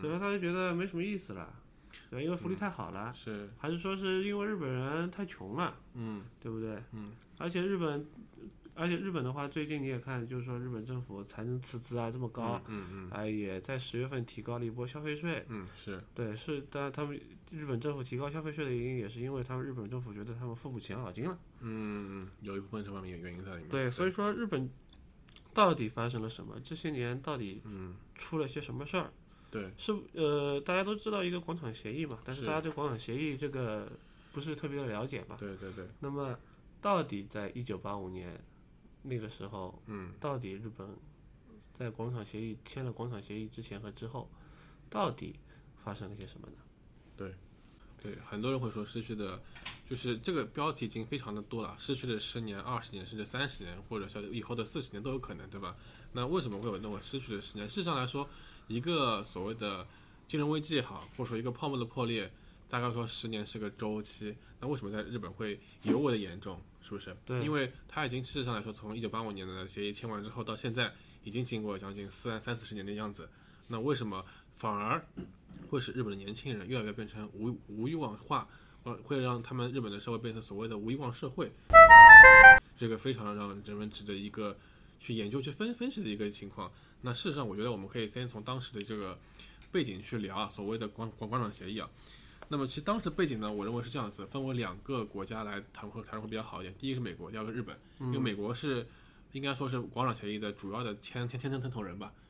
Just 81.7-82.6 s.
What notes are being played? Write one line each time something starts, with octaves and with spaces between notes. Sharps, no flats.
E5
A#5
A5
C5
G5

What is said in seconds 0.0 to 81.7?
所以说他就觉得没什么意思了，对吧？因为福利太好了，是还是说是因为日本人太穷了，嗯对不对？嗯而且日本，而且日本的话，最近你也看，就是说日本政府财政赤字啊这么高，嗯嗯哎、也在十月份提高了一波消费税。嗯是对，是，但他们日本政府提高消费税的原因，也是因为他们日本政府觉得他们付不起养老金了。嗯有一部分这方面原因在里面。对，所以说日本到底发生了什么？这些年到底嗯出了些什么事儿？对是呃，大家都知道一个广场协议嘛，但是是大家对广场协议这个不是特别的了解嘛。对对对那么，到底在一九八五年那个时候，嗯到底日本在广场协议签了广场协议之前和之后，到底发生了些什么呢？对，很多人会说失去的，就是这个标题已经非常的多了，失去的十年、二十年，甚至三十年，或者说以后的四十年都有可能，对吧？那为什么会有那么失去的十年？事实上来说，一个所谓的金融危机也好，或者说一个泡沫的破裂，大概说十年是个周期。那为什么在日本会尤为的严重？是不是？对因为它已经事实上来说，从一九八五年的协议签完之后到现在，已经经过将近四三四十年的样子。那为什么反而会使日本的年轻人越来越变成无无欲望化，呃，会让他们日本的社会变成所谓的无欲望社会？